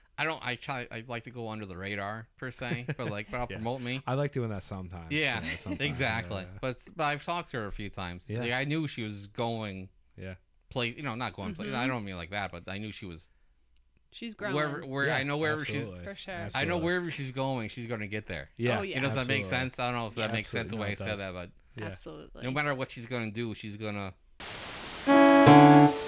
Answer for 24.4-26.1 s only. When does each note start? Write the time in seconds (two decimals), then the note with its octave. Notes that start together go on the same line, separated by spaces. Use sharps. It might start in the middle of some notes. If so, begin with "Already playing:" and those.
25.07 C#4 E4
25.46 D3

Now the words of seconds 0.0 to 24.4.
I don't. I try. I like to go under the radar per se, but like, but I'll Yeah. promote me. I like doing that sometimes. Yeah, you know, sometimes, exactly. Yeah. But but I've talked to her a few times. Yeah. Like, I knew she was going yeah. place. You know, not going place. Mm-hmm. I don't mean like that, but I knew she was She's growing wherever where Yeah, I know wherever absolutely. she's For sure. I know wherever she's going, she's going to get there. Yeah. Oh, yeah. It does that make sense? I don't know if that Yeah. makes sense the way I said that, but Yeah. Absolutely. no matter what she's going to do, she's going to